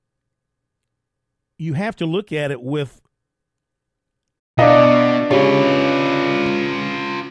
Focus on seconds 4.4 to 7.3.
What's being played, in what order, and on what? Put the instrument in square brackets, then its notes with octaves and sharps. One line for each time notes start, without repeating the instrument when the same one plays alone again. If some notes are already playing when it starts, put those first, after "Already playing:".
[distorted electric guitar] B2 [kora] B3 [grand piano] D4 D#5 [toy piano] E4 F5
[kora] C#3 [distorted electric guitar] F4 B4 [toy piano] G4 G#4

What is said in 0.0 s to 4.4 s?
you have to look at it with